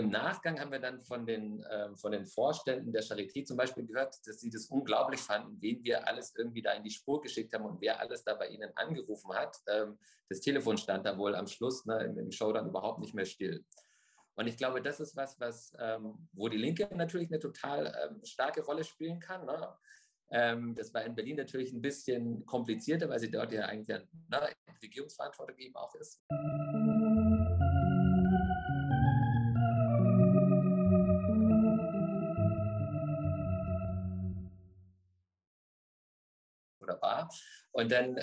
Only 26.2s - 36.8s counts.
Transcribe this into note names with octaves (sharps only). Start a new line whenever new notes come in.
D3 E5
D3
A3
A3
F2
F2
C#3 F5
F#3
E2
E2 F#5
E2
C#3
A#2 G5
G#5
A#2
G#5
A#2
A#2 F5
E5
A#2
D5
F#3
D#5
C#3
F#3
F#3
F#2
F#2
A3
D#5
E3 E5
E3
G3
E3
G#2
G#2
D3
D3
F#2
F#2
F#2
F#2